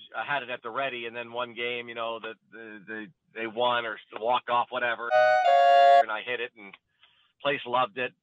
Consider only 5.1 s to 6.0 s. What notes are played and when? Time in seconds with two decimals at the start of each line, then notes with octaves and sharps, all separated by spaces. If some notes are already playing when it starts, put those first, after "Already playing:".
Already playing: D#5 F#5
5.43 C#5 F5